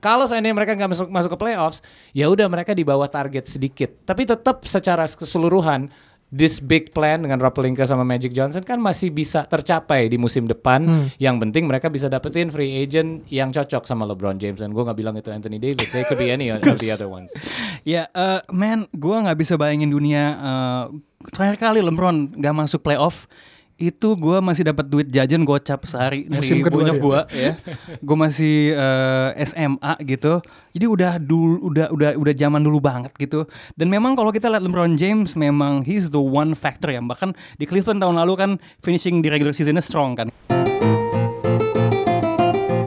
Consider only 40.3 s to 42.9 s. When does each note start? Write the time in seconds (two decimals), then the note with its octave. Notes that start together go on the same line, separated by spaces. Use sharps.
40.50 C3 F3 F4
40.66 G4
40.81 A2 E3 A#4
41.12 A#2 F3
41.44 A#2 F3 A4
41.60 A4
41.75 A#2 F3 A4
41.91 G4
42.06 A#2 F3 F4
42.22 E4
42.38 A#2 F3 F4
42.54 G4
42.69 A#2 F3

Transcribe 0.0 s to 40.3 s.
Kalau seandainya mereka nggak masuk masuk ke playoffs, ya udah mereka di bawah target sedikit. Tapi tetap secara keseluruhan this big plan dengan Rob Pelinka sama Magic Johnson kan masih bisa tercapai di musim depan. Yang penting mereka bisa dapetin free agent yang cocok sama LeBron James dan gue nggak bilang itu Anthony Davis. They could be any of the other ones. Ya, eh, man, gue nggak bisa bayangin dunia eh, terakhir kali LeBron nggak masuk playoff itu gue masih dapat duit jajan gocap sehari. Musim dari bonyok gue ya? gue masih eh, SMA gitu. Jadi udah dulu udah udah udah zaman dulu banget gitu. Dan memang kalau kita lihat LeBron James memang he's the one factor ya. Bahkan di Cleveland tahun lalu kan finishing di regular seasonnya strong kan.